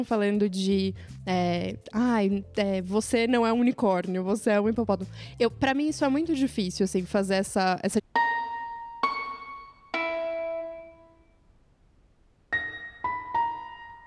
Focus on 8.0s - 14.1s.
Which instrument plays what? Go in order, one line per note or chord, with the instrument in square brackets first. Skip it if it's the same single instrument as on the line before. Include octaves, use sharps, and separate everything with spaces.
[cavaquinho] A#5
C#6
E4
[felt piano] A#6
B5
A#5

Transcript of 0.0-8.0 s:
falando de é, ai, é, você não é um unicórnio, você é um hipopótamo. Eu, para mim isso é muito difícil assim fazer essa, essa